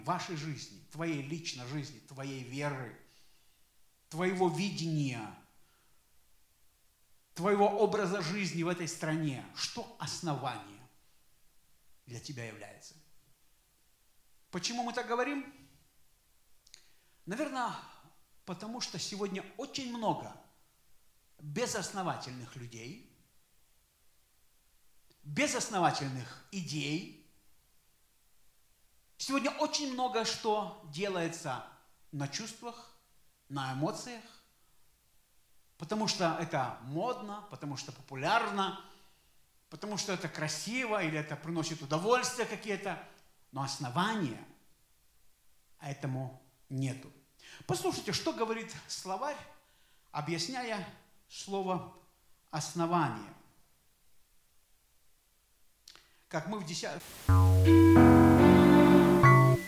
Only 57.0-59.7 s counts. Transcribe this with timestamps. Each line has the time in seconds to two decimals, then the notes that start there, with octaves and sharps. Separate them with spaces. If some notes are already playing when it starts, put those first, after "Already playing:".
57.29 F#2
57.65 E4
57.96 C#2 B3
58.38 F#3 D4 F4
59.23 C3 C#6 B6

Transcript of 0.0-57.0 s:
вашей жизни, твоей личной жизни, твоей веры, твоего видения, твоего образа жизни в этой стране, что основание для тебя является? Почему мы так говорим? Наверное, потому что сегодня очень много безосновательных людей, безосновательных идей. Сегодня очень много что делается на чувствах, на эмоциях, потому что это модно, потому что популярно, потому что это красиво или это приносит удовольствие какие-то но основания этому нету. Послушайте, что говорит словарь, объясняя слово «основание». Как мы в, 10,